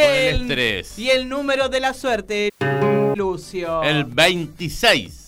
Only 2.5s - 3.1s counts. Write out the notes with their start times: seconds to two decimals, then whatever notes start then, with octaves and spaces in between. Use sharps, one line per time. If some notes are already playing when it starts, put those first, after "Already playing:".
2.61 C#3
2.82 G#3